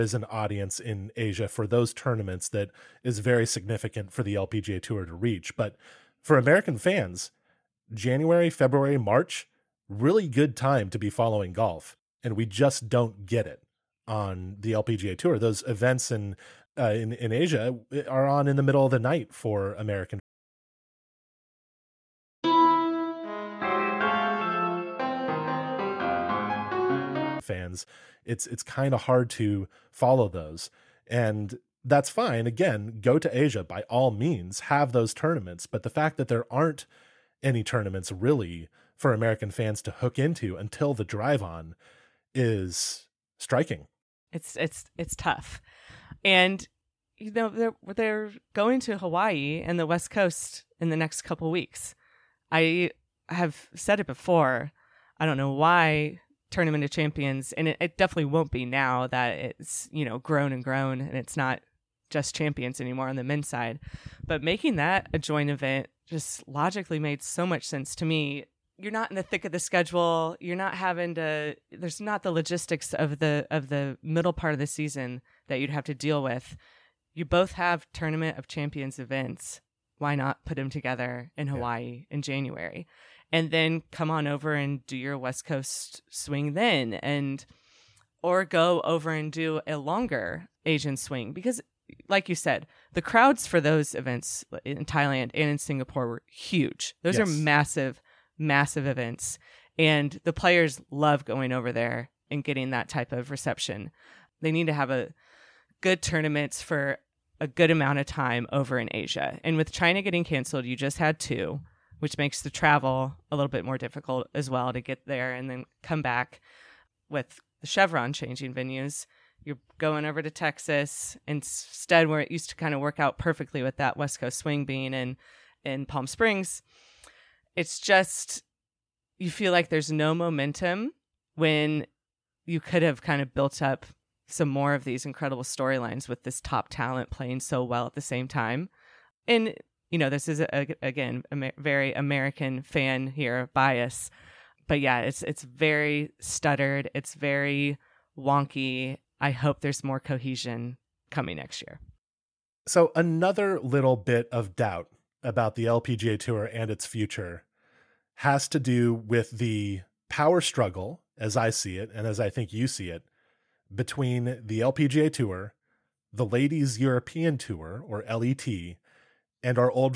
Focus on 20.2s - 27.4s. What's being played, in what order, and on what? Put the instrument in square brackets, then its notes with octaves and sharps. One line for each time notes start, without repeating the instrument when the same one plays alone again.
[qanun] E4
[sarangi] G#3
[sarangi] F#3 [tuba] G#3 [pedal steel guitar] E4 G4 C5
[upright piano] G#4 C#6 G6 [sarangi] A4 [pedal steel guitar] F5
[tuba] F3 [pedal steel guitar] E5
[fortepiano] C4
D#3
C4
G3
F2
G#2
G#5
F#4
C#3
D#4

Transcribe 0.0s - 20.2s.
is an audience in Asia for those tournaments that is very significant for the LPGA Tour to reach. But for American fans, January, February, March, really good time to be following golf, and we just don't get it on the LPGA Tour. Those events in uh, in in Asia are on in the middle of the night for American